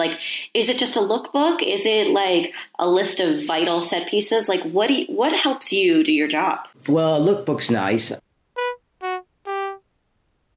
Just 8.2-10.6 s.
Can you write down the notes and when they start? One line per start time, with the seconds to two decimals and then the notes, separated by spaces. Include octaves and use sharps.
8.57 B4
9.02 F#4
9.47 G4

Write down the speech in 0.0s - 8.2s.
Like is it just a lookbook? Is it like a list of vital set pieces? Like what do you, what helps you do your job? Well, a lookbook's nice.